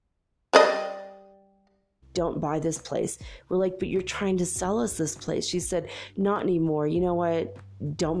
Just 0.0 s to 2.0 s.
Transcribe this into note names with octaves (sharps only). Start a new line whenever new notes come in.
G3 D5 D#5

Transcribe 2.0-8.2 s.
Don't buy this place. We're like, but you're trying to sell us this place. She said, not anymore. You know what? Don't